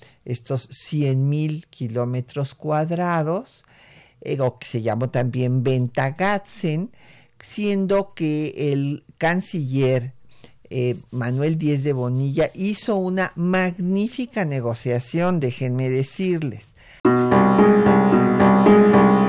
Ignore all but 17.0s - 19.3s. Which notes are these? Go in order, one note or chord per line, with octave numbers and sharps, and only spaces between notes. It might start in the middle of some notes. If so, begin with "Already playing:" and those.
B2
C2
G#3
C2
B2
C2
G#3
C2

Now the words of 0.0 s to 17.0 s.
estos 100 mil kilómetros cuadrados eh, o que se llamó también Ventagatzen, siendo que el canciller eh, Manuel Díez de Bonilla hizo una magnífica negociación, déjenme decirles,